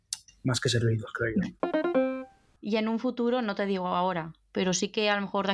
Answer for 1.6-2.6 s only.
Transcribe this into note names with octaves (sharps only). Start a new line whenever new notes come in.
F4
D#4
F4
C4